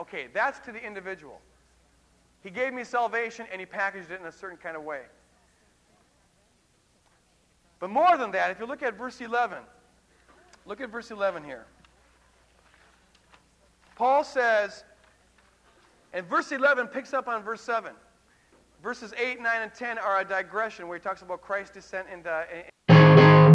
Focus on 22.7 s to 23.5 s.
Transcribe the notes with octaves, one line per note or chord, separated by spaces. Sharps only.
D#3 G#4 C5
D#3 G#4 C5